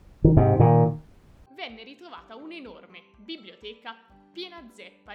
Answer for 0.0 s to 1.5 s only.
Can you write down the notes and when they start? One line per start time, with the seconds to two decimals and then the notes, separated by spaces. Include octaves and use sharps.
0.24 D#3
0.37 G#2 C3
0.60 A#2 D#3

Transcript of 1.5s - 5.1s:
venne ritrovata un'enorme biblioteca piena zeppa